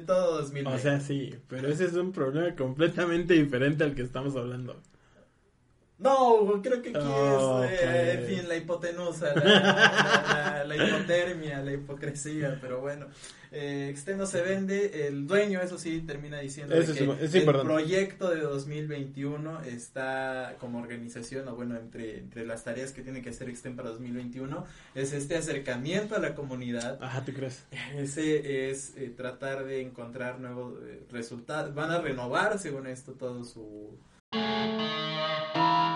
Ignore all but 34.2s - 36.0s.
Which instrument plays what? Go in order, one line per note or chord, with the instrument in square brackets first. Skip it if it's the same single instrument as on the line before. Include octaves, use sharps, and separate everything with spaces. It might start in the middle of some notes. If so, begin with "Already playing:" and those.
[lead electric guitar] F#3 G#3 [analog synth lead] A3
[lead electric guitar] D#3
[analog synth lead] D#5
[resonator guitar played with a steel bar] E3 [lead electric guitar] G#3 A#4 [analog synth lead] F5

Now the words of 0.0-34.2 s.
todo 2020. O sea, sí, pero ese es un problema completamente diferente al que estamos hablando. No, creo que aquí Oh, es, eh, en pues. fin, la hipotenusa, la, la- la hipotermia, la hipocresía, pero bueno, eh, Extend no se vende, el dueño, eso sí, termina diciendo que el proyecto de 2021 está como organización, o bueno, entre, entre las tareas que tiene que hacer Extend para 2021, es este acercamiento a la comunidad, Ajá, ¿tú crees? ese es eh, tratar de encontrar nuevos eh, resultados. Van a renovar, según esto, todo su